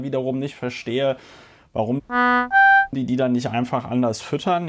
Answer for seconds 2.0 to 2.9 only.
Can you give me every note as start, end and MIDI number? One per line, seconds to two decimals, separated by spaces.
2.12 2.41 59
2.53 2.81 79